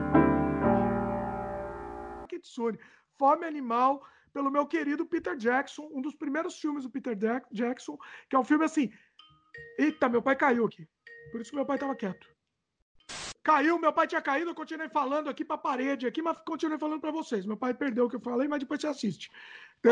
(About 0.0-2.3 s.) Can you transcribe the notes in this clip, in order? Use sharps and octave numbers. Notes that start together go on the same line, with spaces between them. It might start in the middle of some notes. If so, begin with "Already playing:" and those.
Already playing: D#2 D3 G3 C4
D#2 D3 G3 C4 E4
A#1 A#2 G3